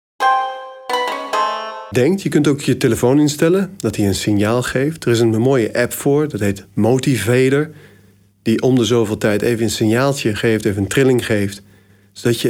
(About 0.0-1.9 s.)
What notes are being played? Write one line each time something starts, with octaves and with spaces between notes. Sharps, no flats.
G#4 C5 G5
B3 B5
G#3 C#4
A3 G#4 C5 D#5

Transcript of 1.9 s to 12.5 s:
denkt, je kunt ook je telefoon instellen dat hij een signaal geeft. Er is een mooie app voor, dat heet Motivator die om de zoveel tijd even een signaaltje geeft, even een trilling geeft, zodat je